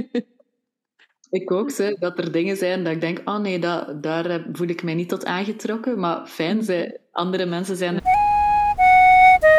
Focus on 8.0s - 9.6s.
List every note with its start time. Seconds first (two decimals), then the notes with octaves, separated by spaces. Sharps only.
8.06 F#5
8.14 G#5
8.78 F#5
9.43 D#5